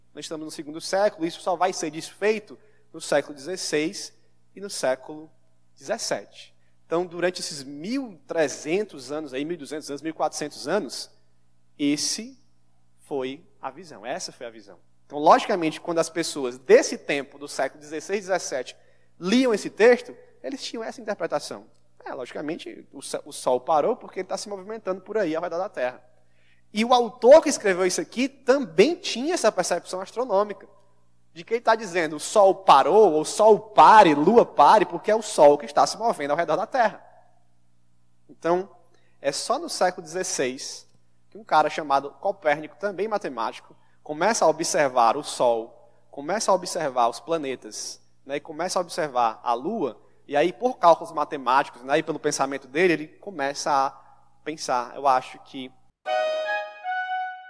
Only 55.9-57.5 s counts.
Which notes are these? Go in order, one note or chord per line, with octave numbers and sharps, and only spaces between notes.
D#5 F#5
G#5
F#5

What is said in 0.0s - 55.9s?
Nós estamos no segundo século, isso só vai ser desfeito no século XVI e no século XVII. Então, durante esses 1.300 anos, aí, 1.200 anos, 1.400 anos, esse foi a visão, essa foi a visão. Então, logicamente, quando as pessoas desse tempo, do século XVI e XVII, liam esse texto, eles tinham essa interpretação. É, logicamente, o Sol parou porque ele está se movimentando por aí ao redor da Terra. E o autor que escreveu isso aqui também tinha essa percepção astronômica. De que ele está dizendo o Sol parou, ou Sol pare, Lua pare, porque é o Sol que está se movendo ao redor da Terra. Então, é só no século XVI que um cara chamado Copérnico, também matemático, começa a observar o Sol, começa a observar os planetas, né, e começa a observar a Lua, e aí, por cálculos matemáticos, né, e pelo pensamento dele, ele começa a pensar: eu acho que